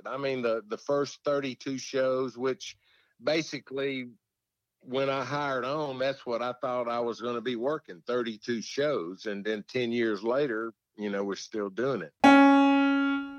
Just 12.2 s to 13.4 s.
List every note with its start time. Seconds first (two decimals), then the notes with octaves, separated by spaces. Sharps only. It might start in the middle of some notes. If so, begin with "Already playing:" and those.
12.24 C#4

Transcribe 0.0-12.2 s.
I mean, the the first 32 shows, which basically when I hired on, that's what I thought I was going to be working 32 shows, and then 10 years later, you know, we're still doing it.